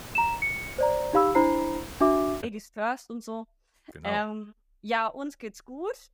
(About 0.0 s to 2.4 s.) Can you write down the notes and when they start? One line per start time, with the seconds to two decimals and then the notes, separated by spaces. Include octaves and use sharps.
0.15 A#5 E7
0.42 C#7
0.78 C5 D5 A#5
1.13 D#4 G4 F5 B5 E6
1.35 D4 E4 C5 A#5 B5 C7
2.01 D4 F#4 E5 D6